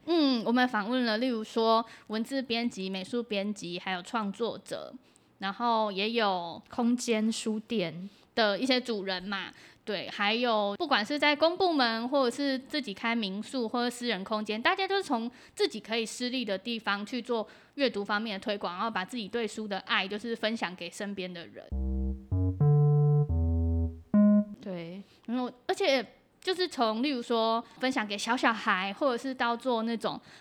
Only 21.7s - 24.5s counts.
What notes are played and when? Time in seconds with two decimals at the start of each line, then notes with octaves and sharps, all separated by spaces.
21.72 C2
22.32 F#2
22.60 D3
23.29 E2
24.14 G#3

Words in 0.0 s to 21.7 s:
嗯，我们访问了，例如说文字编辑、美术编辑，还有创作者，然后也有空间书店的一些主人嘛。对，还有不管是在公部门，或者是自己开民宿或者私人空间，大家都是从自己可以施力的地方去做阅读方面的推广，然后把自己对书的爱就是分享给身边的人。